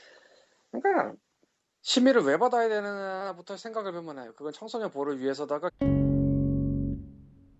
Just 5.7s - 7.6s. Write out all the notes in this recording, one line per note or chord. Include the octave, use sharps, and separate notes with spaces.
F#1 C#2 C#4